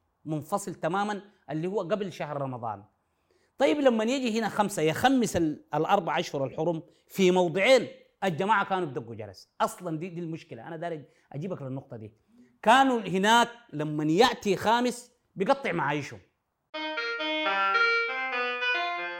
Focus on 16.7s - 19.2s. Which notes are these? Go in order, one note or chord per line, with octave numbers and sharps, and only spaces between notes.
D#4
A#4
D#4
G3
A#4
C4
B3
B4
F4
F3